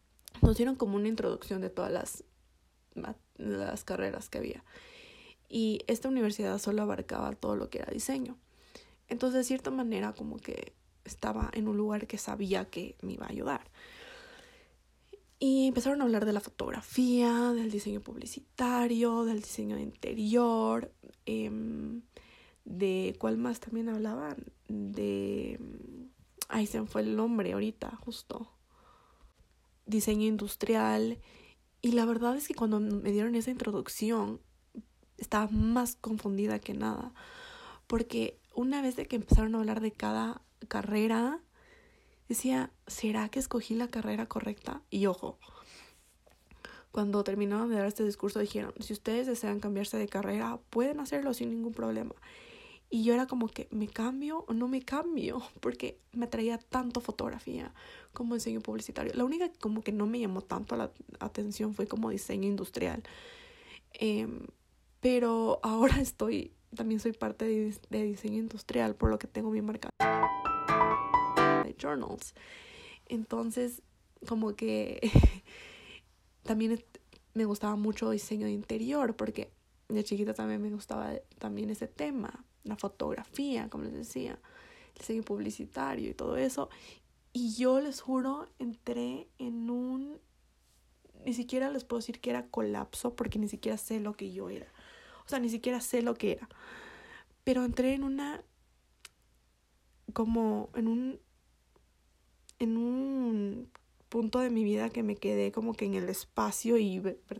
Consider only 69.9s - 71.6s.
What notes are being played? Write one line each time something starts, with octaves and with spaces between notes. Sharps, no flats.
A2 E3 A3 G5
B5
E6
A2 E3 A3 D6
B5
C#6
B5
D3 G3 B3 E4 G4 D6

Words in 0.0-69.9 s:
nos dieron como una introducción de todas las, las carreras que había. Y esta universidad solo abarcaba todo lo que era diseño. Entonces, de cierta manera, como que estaba en un lugar que sabía que me iba a ayudar. Y empezaron a hablar de la fotografía, del diseño publicitario, del diseño de interior, em, de cuál más también hablaban, de... Ahí se me fue el nombre ahorita, justo. Diseño industrial. Y la verdad es que cuando me dieron esa introducción, estaba más confundida que nada. Porque una vez de que empezaron a hablar de cada carrera, decía, ¿será que escogí la carrera correcta? Y ojo, cuando terminaron de dar este discurso dijeron, si ustedes desean cambiarse de carrera, pueden hacerlo sin ningún problema. Y yo era como que, ¿me cambio o no me cambio? Porque me traía tanto fotografía como diseño publicitario. La única como que no me llamó tanto la atención fue como diseño industrial. Em, pero ahora estoy, también soy parte de, diseño industrial, por lo que tengo mi marca